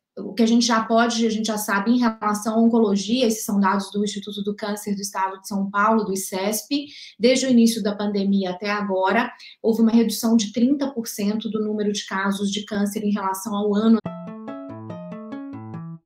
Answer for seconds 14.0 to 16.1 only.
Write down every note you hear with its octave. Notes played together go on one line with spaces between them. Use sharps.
F3 E5
A3
C#4 E5
A2
F3 D#5
A3
C#4
A2
E3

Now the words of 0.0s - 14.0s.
o que a gente já pode, a gente já sabe em relação à oncologia, esses são dados do Instituto do Câncer do Estado de São Paulo, do ICESP, desde o início da pandemia até agora, houve uma redução de 30% do número de casos de câncer em relação ao ano